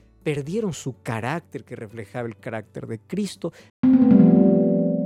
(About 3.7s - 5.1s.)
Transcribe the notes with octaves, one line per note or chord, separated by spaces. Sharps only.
C4
B3
A3
G3
F3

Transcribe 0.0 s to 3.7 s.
perdieron su carácter que reflejaba el carácter de Cristo,